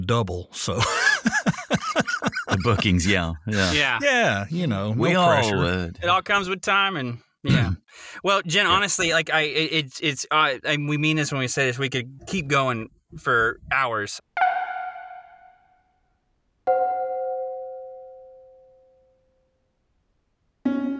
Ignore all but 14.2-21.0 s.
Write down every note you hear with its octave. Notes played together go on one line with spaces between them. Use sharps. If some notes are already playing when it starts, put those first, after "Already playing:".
F5 F#5
C5 F#5
C#4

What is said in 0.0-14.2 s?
double. So the bookings, yeah, yeah. Yeah. yeah, you know, We no all pressure. would. It all comes with time and yeah. well, Jenn, honestly, like I, it, it's, it's, uh, and we mean this when we say this. We could keep going for hours.